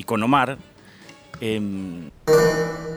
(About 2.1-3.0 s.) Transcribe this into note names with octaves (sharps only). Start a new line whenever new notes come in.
D#3
D4
E3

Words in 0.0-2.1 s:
con Omar. Em,